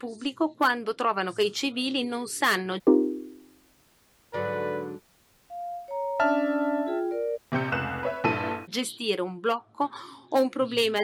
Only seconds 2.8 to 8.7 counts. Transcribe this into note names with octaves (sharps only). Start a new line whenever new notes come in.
C4 D#4 F4 G4 A#4
G#2 D3 F#3 B4 D5
F5
C#5 A#5
C#4 D4 D5 E5 A5 F6
F4 G#4 G5
A#4 D5
A#1 C3 G4 G6 C#7
F1 C#2 F#6 E7
B4 C#5 E5
A#1 G2 E4 A4 A5 D#7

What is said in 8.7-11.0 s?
gestire un blocco o un problema